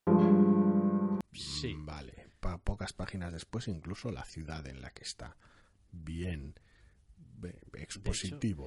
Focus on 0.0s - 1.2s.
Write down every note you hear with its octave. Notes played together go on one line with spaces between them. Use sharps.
G2 F3 G#3